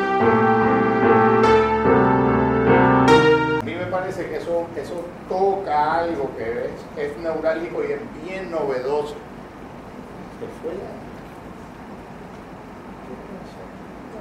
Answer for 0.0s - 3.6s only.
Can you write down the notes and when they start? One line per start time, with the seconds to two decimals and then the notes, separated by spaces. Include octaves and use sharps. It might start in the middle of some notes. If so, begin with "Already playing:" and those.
Already playing: C2 G4
0.20 A#2 A3
0.61 C2
1.02 A#2 A3
1.43 D2 A4
1.85 C3 G3 A#3 F#4
2.25 D2
2.67 C3 G3 A#3 F#4
3.08 D#3 A#4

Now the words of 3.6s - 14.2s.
mí me parece que eso, eso toca algo que es, neurálgico y es bien novedoso. ¿Qué fue la-